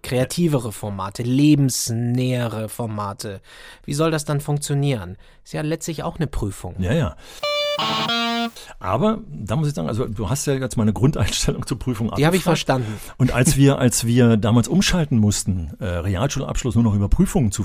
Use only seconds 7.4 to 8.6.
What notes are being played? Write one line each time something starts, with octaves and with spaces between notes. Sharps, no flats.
D5
D#3 A3
A#3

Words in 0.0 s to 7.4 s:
Kreativere Formate, lebensnähere Formate. Wie soll das dann funktionieren? Ist ja letztlich auch eine Prüfung. Ja, ja.